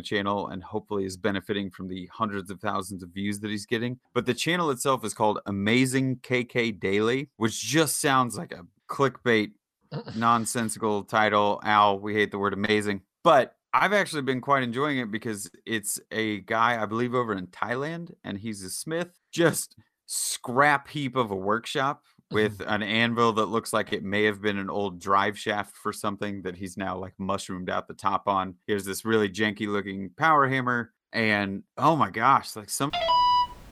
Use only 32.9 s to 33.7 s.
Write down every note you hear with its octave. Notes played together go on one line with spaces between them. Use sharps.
F5
E5
B5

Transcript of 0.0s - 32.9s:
channel, and hopefully is benefiting from the hundreds of thousands of views that he's getting. But the channel itself is called Amazing KK Daily, which just sounds like a clickbait nonsensical title. Al, we hate the word amazing. But I've actually been quite enjoying it because it's a guy, I believe, over in Thailand, and he's a smith. Just scrap heap of a workshop with an anvil that looks like it may have been an old drive shaft for something that he's now like mushroomed out the top on. Here's this really janky looking power hammer. And oh my gosh, like some